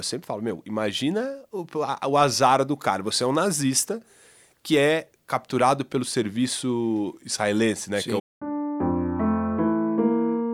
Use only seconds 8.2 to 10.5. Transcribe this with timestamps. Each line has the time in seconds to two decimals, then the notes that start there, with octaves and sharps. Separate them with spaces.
8.41 D4
8.80 F2
9.19 A3
9.58 E3
9.98 A#3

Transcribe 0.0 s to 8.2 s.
Eu sempre falo, meu, imagina o, a- o azar do cara. Você é um nazista que é capturado pelo serviço israelense, né, que é Sim.